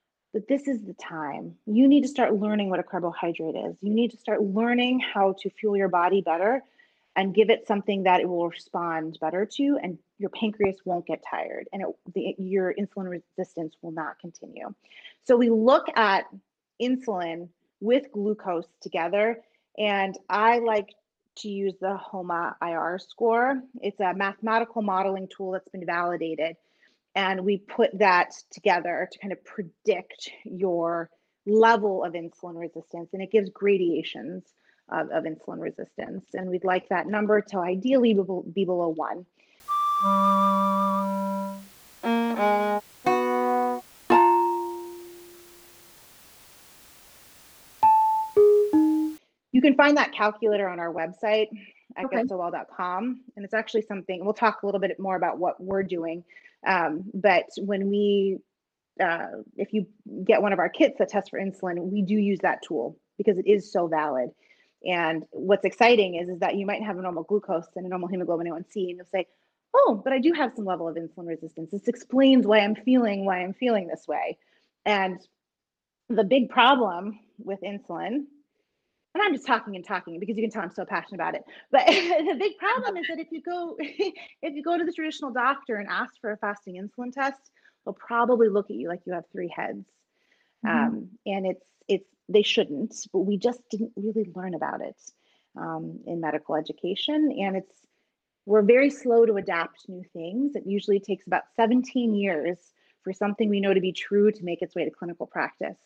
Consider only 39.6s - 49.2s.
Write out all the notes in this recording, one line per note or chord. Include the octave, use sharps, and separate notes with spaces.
D6
G3
A#3
G#3
B3 F#4
F4 A5 A#5
A5
G#4
D#4